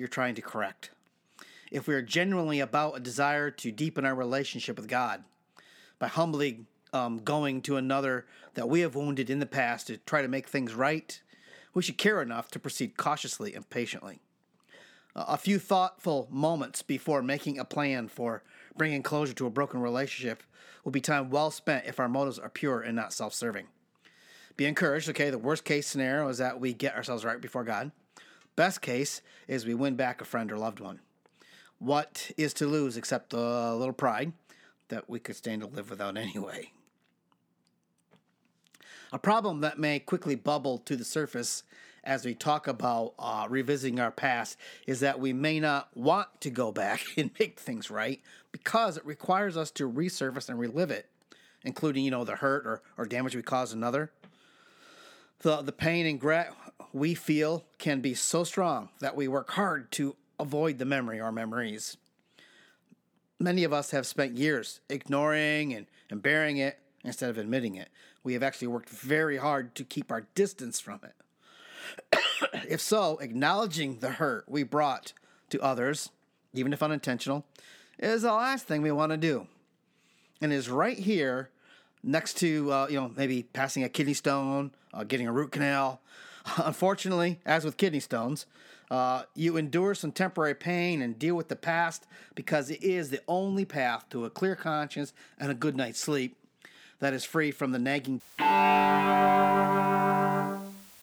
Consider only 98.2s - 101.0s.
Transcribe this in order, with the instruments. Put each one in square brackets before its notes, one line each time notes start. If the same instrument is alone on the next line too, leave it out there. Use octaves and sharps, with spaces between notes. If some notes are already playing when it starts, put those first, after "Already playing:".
[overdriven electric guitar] D3 A5 [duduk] G3